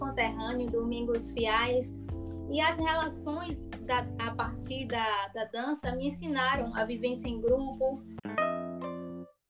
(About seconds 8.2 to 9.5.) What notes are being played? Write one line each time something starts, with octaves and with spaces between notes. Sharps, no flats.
G#2 A3
F2 D4 D#5 E5
C5 D5